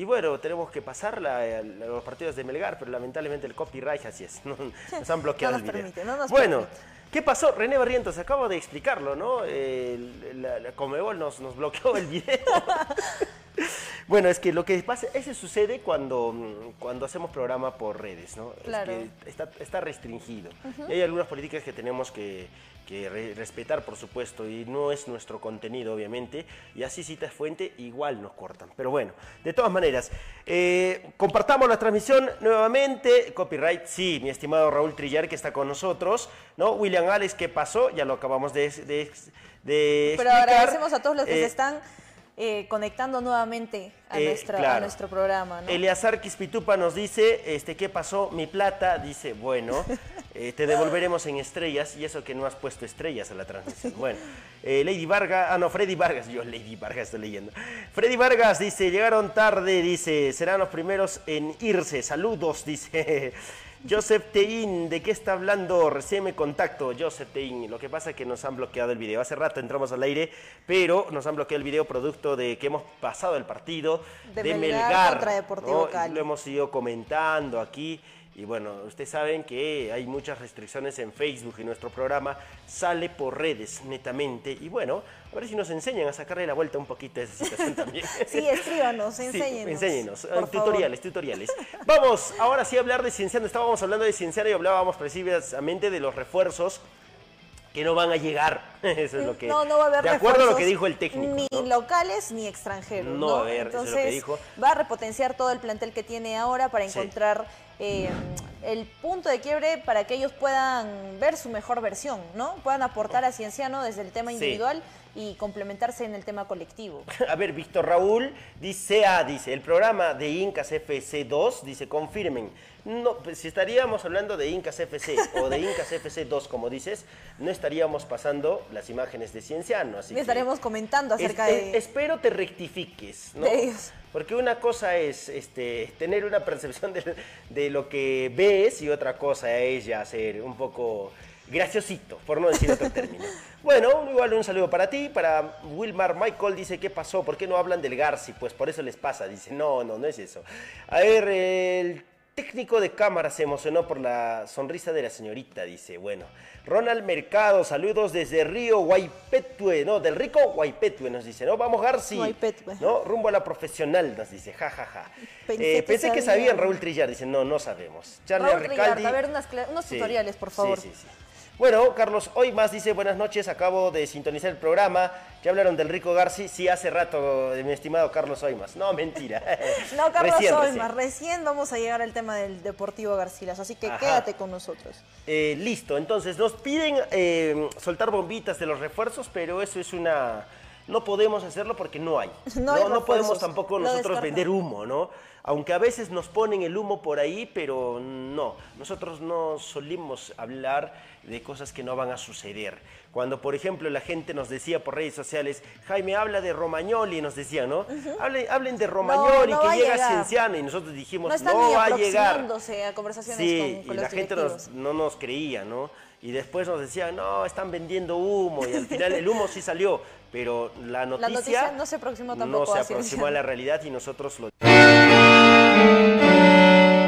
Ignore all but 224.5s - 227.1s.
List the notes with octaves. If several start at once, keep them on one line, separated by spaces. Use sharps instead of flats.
A#2 D4 F#4
A#3 D4 G#4
G#3 A3
F#3 D4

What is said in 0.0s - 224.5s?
bueno, tenemos que pasarla a los partidos de Melgar, pero lamentablemente el copyright así es. no- Nos han bloqueado No nos el video. permite, no nos bueno, permite. ¿Qué pasó? René Barrientos, acabo de explicarlo, ¿no? La, la Comebol nos, nos bloqueó el video. Bueno, es que lo que pasa, ese sucede cuando, cuando hacemos programa por redes, ¿no? Claro. Es que está, está restringido. Y hay algunas políticas que tenemos que, que re- respetar, por supuesto, y no es nuestro contenido, obviamente. Y así citas fuente, igual nos cortan. Pero bueno, de todas maneras, eh, compartamos la transmisión nuevamente. Copyright, sí, mi estimado Raúl Trillar, que está con nosotros, ¿no? William Alex, ¿qué pasó? Ya lo acabamos de, de, de Pero explicar. agradecemos a todos los que Eh, se están eh, conectando nuevamente a, Eh, nuestra- a claro. nuestro programa. ¿no? Eleazar Quispitupa nos dice, este, ¿qué pasó? Mi plata, dice, bueno, eh, te devolveremos en estrellas, y eso que no has puesto estrellas a la transmisión. Bueno, eh, Lady Vargas, ah, no, Freddy Vargas, yo Lady Vargas estoy leyendo. Freddy Vargas dice, llegaron tarde, dice, serán los primeros en irse, saludos, dice. Joseph Tein, ¿de qué está hablando? Recién me contacto, Joseph Tein. Lo que pasa es que nos han bloqueado el video. Hace rato entramos al aire, pero nos han bloqueado el video producto de que hemos pasado el partido De de, Melgar Melgar. contra Deportivo ¿no? Cali. Lo hemos ido comentando aquí. Y bueno, ustedes saben que hay muchas restricciones en Facebook y nuestro programa sale por redes netamente. Y bueno, a ver si nos enseñan a sacarle la vuelta un poquito a esa situación también. Sí, escríbanos, Sí, enséñenos. enséñenos. favor. tutoriales, tutoriales. Vamos, ahora sí a hablar de Cienciano. Estábamos hablando de Cienciano y hablábamos precisamente de los refuerzos que no van a llegar. Eso es lo que. no, no va a haber De acuerdo a lo que dijo el técnico. Ni ¿no? locales ni extranjeros. No va a haber, eso es lo Entonces, que dijo. va a repotenciar todo el plantel que tiene ahora para Sí. encontrar eh, el punto de quiebre para que ellos puedan ver su mejor versión, ¿no? Puedan aportar a Cienciano desde el tema Sí. individual y complementarse en el tema colectivo. A ver, Víctor Raúl dice, ah, dice, el programa de Incas FC2, dice, confirmen. No, pues, si estaríamos hablando de Incas FC o de Incas FC2, como dices, no estaríamos pasando las imágenes de Cienciano. Así que estaremos comentando acerca es- de... espero te rectifiques, ¿no? de ellos. Porque una cosa es este, tener una percepción de, de lo que ves y otra cosa es ya ser un poco graciosito, por no decir otro término. Bueno, igual un saludo para ti, para Wilmar Michael, dice, ¿qué pasó? ¿Por qué no hablan del Garci? Pues por eso les pasa, dice, no, no, no es eso. A ver, el técnico de cámara se emocionó por la sonrisa de la señorita, dice, bueno. Ronald Mercado, saludos desde Río Guaipetue, no, del rico Guaipetue, nos dice, ¿no? Vamos Garci, Guaipetue. ¿no? Rumbo a la profesional, nos dice, ja, ja, ja. Pensé Eh, que pensé que sabían. Raúl Trillar, dice, no, no sabemos. Charlie Raúl Trillar, Recaldi. a ver unas unos tutoriales, por favor. Sí, sí, sí. Bueno, Carlos, hoy más dice, buenas noches, acabo de sintonizar el programa. ¿Ya hablaron del Rico Garci? Sí, hace rato, eh, mi estimado Carlos Oimas. No, mentira. No, Carlos Recién, Olmar, recién. recién. vamos a llegar al tema del Deportivo Garcilas, así que Ajá. quédate con nosotros. Eh, listo, entonces nos piden eh, soltar bombitas de los refuerzos, pero eso es una... No podemos hacerlo porque no hay. No hay podemos tampoco nosotros vender humo, ¿no? Aunque a veces nos ponen el humo por ahí, pero no. Nosotros no solimos hablar de cosas que no van a suceder. Cuando, por ejemplo, la gente nos decía por redes sociales, Jaime, habla de Romagnoli, nos decían, ¿no? hablen, hablen de Romagnoli, no que llega. Cienciano, y nosotros dijimos, No están no ni va a llegar. a conversaciones Sí, con, con y los la gente nos- no nos creía, ¿no? Y después nos decían, no, están vendiendo humo, y al final el humo sí salió, pero la noticia, noticia no se aproximó tampoco no se aproximó a la realidad y nosotros lo